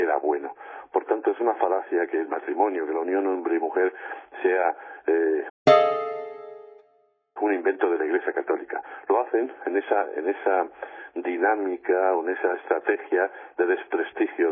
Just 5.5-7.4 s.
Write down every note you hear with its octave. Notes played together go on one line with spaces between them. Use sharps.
G#4 A4 D#5 F5